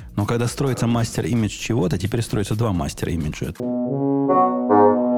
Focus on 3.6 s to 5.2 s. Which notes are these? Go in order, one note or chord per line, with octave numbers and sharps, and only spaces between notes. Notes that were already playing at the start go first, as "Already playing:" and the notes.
Already playing: B2
C#3
B2 F#3
G#2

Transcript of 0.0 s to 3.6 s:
Но когда строится мастер имидж чего-то, теперь строится два мастер имиджа.